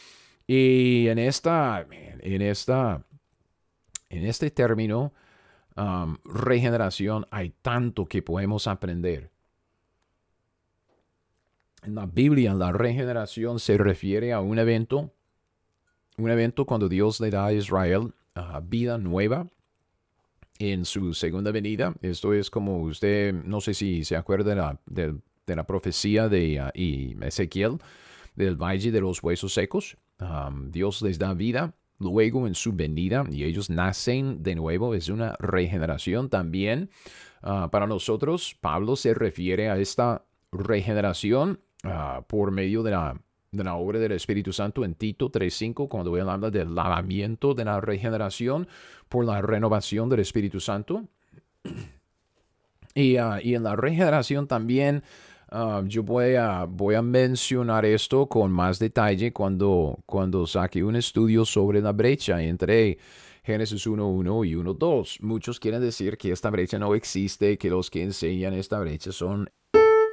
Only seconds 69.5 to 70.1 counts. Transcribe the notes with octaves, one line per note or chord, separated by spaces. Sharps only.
A4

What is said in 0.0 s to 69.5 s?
Y en esta, en esta, en este término, um, regeneración, hay tanto que podemos aprender. En la Biblia, la regeneración se refiere a un evento, un evento cuando Dios le da a Israel uh, vida nueva en su segunda venida. Esto es como usted, no sé si se acuerda de la, profecía de uh, Ezequiel, del valle de los huesos secos. Um, Dios les da vida luego en su venida y ellos nacen de nuevo. Es una regeneración también. Ah, para nosotros, Pablo se refiere a esta regeneración ah, por medio de la, de la obra del Espíritu Santo en Tito 3.5, cuando él habla del lavamiento de la regeneración por la renovación del Espíritu Santo. Y, ah, y en la regeneración también Ah, yo voy a, voy a mencionar esto con más detalle cuando, cuando saque un estudio sobre la brecha entre Génesis 1.1 y 1.2. Muchos quieren decir que esta brecha no existe, que los que enseñan esta brecha son